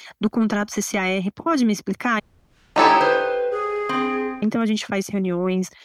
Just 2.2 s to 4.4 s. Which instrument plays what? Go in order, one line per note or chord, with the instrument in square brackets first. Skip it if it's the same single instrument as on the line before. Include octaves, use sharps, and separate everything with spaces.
[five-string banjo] D#4 G4 A4 [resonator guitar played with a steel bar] E4 A#5 [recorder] C#5
[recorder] B4 [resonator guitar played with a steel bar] C5
[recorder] G#4
[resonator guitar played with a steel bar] C4